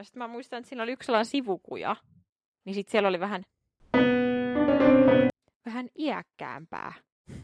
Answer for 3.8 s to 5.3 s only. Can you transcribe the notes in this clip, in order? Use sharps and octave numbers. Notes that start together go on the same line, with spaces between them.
B3
D4
C#4
C4 D4
B3